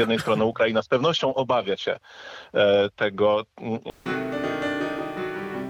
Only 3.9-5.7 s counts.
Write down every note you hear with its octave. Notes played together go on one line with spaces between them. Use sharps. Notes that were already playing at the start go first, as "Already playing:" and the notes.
C3 D#3 F#3 A3 F#4
D4
D#3 D#4
D4
D#3 D#4
D#3 D#4
F#3 F#4
G3 G4
F#4
C3 G3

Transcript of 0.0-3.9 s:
jednej strony Ukraina z pewnością obawia się tego,